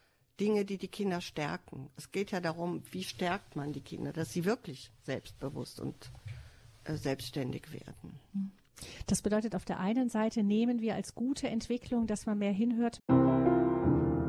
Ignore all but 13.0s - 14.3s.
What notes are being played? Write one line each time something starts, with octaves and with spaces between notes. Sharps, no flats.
C2 C3 E3 C4
E4
F4
E1 D2 C3 E3